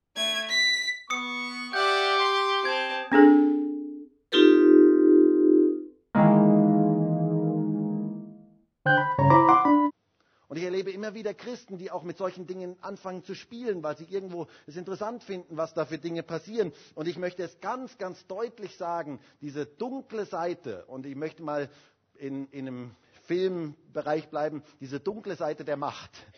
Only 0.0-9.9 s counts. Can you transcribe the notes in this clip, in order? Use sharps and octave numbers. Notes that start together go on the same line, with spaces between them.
A3 G#6
B6
B3 C#6 D#6 C#7
G4 D5 E5 F#5 G6
C6
C4 A5 G#6
C4 D4 G#4 A4
C4 D#4 F4 G4 A4 B4
D#3 E3 G#3 A#3
D3 C5 G5 F#6 G6
B5
G2 C#3 C#5 A#5
E4 C5 A#5 B5 D6
F#5 C6 D6
D4 B5